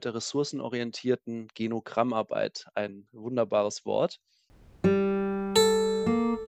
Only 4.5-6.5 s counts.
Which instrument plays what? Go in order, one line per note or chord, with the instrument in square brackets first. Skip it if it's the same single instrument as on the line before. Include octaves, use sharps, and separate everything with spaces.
[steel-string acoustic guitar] G3
[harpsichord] A4
[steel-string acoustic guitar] A#3